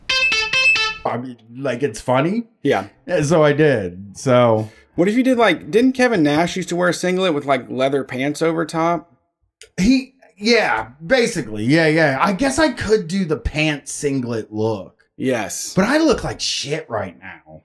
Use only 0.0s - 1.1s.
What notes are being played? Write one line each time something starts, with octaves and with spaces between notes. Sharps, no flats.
C5
A4
C5
A4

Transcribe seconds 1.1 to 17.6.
I mean, like it's funny. Yeah. Yeah, So I did. So What if you did like? Didn't Kevin Nash used to wear a singlet with like leather pants over top? he, yeah, basically, yeah, yeah. I guess I could do the pants singlet look, Yes. but I look like shit right now.